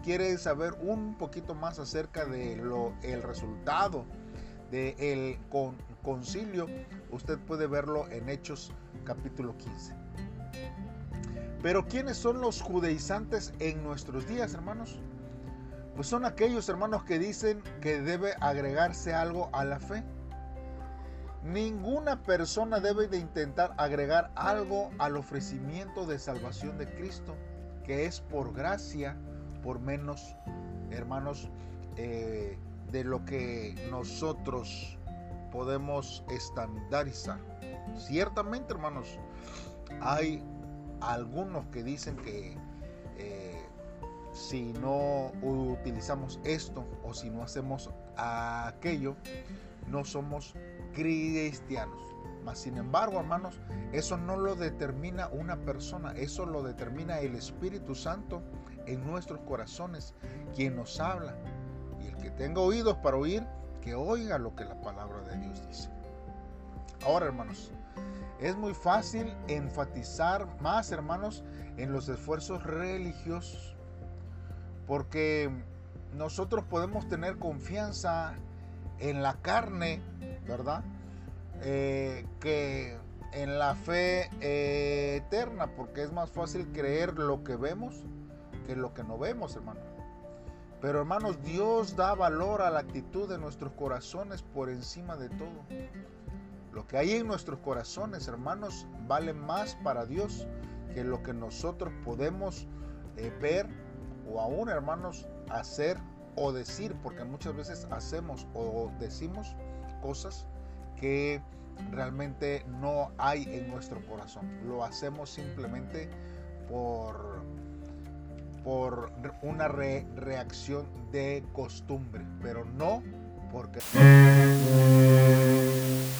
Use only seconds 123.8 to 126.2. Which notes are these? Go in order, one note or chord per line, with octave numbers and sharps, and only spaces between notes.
C#3
C3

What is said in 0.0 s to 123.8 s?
quiere saber un poquito más acerca de lo el resultado del concilio, usted puede verlo en Hechos capítulo 15. Pero ¿quiénes son los judaizantes en nuestros días, hermanos? Pues son aquellos hermanos que dicen que debe agregarse algo a la fe. Ninguna persona debe de intentar agregar algo al ofrecimiento de salvación de Cristo, que es por gracia, por menos, hermanos, eh, de lo que nosotros podemos estandarizar. Ciertamente, hermanos, hay algunos que dicen que eh, si no utilizamos esto o si no hacemos aquello, no somos cristianos. Mas sin embargo, hermanos, eso no lo determina una persona, eso lo determina el Espíritu Santo en nuestros corazones, quien nos habla. Y el que tenga oídos para oír, que oiga lo que la palabra de Dios dice. Ahora, hermanos, es muy fácil enfatizar más, hermanos, en los esfuerzos religiosos, porque nosotros podemos tener confianza en la carne, ¿verdad? Eh, que en la fe eh, eterna, porque es más fácil creer lo que vemos que lo que no vemos, hermano. Pero hermanos, Dios da valor a la actitud de nuestros corazones por encima de todo. Lo que hay en nuestros corazones, hermanos, vale más para Dios que lo que nosotros podemos eh, ver o aún, hermanos, hacer o decir, porque muchas veces hacemos o decimos cosas que realmente no hay en nuestro corazón. Lo hacemos simplemente por, por una reacción de costumbre, pero no porque